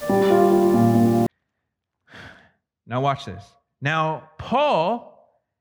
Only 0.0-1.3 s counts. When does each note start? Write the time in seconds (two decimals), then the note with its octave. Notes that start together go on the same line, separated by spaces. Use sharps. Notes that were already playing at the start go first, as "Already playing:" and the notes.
Already playing: D5
0.09 G3
0.30 F4
0.52 F4
0.74 A#2
0.94 A#2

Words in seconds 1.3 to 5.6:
Now, watch this. Now, Paul